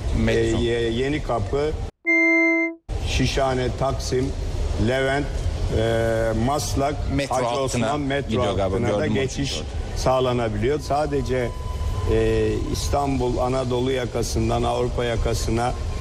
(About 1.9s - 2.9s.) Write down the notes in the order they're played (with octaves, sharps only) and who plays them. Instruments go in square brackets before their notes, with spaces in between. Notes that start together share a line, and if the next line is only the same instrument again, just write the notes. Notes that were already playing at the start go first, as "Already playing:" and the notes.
[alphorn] E4 [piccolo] C7